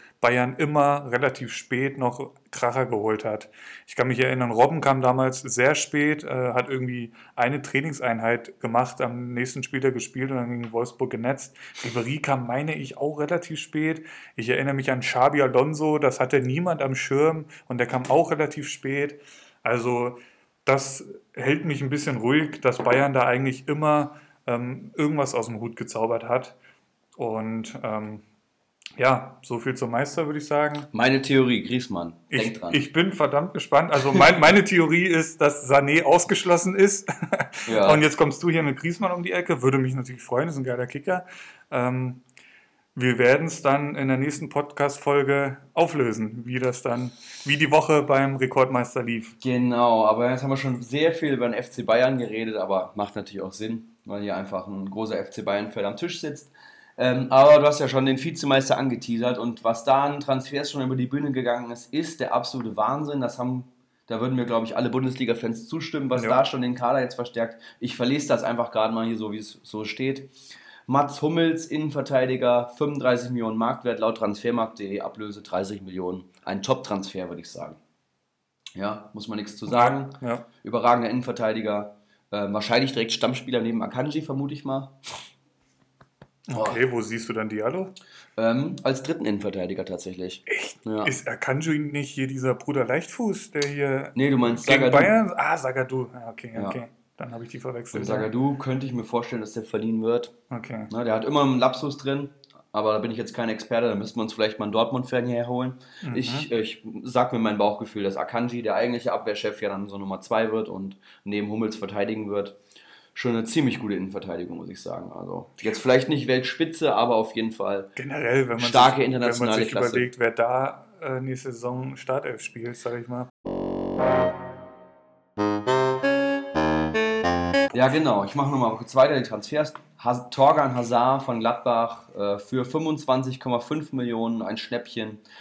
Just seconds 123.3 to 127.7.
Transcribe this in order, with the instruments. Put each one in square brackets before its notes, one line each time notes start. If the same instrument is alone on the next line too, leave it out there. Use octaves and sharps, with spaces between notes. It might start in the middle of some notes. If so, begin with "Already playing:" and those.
[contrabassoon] F#1
[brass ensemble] F#2 C3 [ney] D#5
[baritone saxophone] G#2
C3
C#4
D#2
A3
F2
C#4